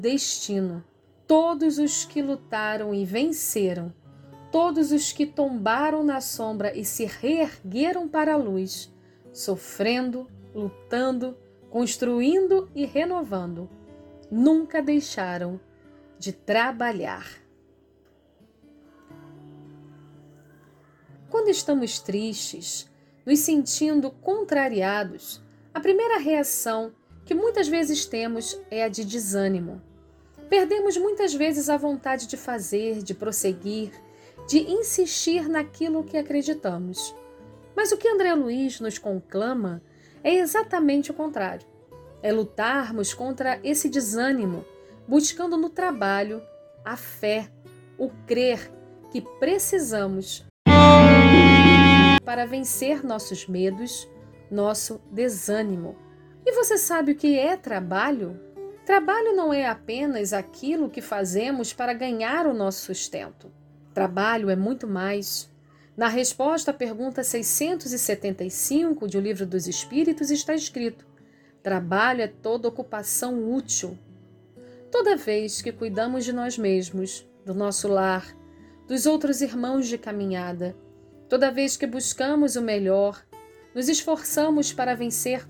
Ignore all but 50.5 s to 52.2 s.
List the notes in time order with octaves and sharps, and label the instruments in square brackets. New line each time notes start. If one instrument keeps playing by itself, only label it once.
[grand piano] F2 [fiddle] D4
[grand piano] A#3 [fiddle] C#4
[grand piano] F3
F3
G3